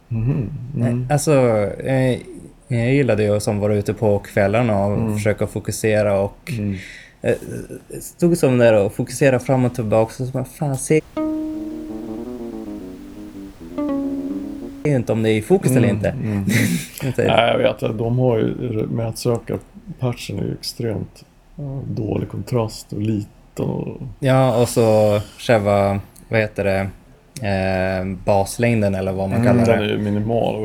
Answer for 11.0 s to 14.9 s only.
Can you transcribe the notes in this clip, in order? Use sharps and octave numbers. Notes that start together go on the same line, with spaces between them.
A#2 D#4
A#2
A2
A#2
A2
A#2
A2
A#2
B2 C#4
A#2 C4
C#4
A2
G#2
C4
F#2 B3
G2
G#2
G2
E2
F2
D4
E2 C#4
F2
F2
G2
G#2
A#2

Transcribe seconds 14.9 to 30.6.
ju inte om det är i fokus eller inte. Mm. Nej, jag vet att de har ju mätsökarpatchen är ju extremt dålig kontrast och liten och Ja, och så själva, vad heter det, eh, baslängden eller vad man Mm, kallar den är det. ju minimal.